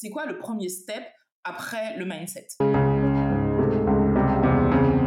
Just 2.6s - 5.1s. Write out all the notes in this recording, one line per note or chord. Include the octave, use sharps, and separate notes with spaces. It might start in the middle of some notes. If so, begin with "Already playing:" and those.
Already playing: C#3 G#3
C#2 C#3
C#4
G#2
C3 A3
C#2
C3 G3
E2 C3
C#3 C4